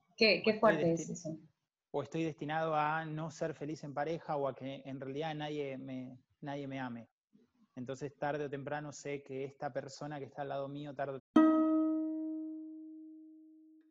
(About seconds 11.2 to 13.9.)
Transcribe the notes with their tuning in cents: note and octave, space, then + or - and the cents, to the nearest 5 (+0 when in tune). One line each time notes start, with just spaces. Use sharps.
D#4 +20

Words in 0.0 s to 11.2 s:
qué, fuerte es eso. O estoy destinado a no ser feliz en pareja o a que en realidad nadie nadie me ame. Entonces, tarde o temprano sé que esta persona que está al lado mío, tarde o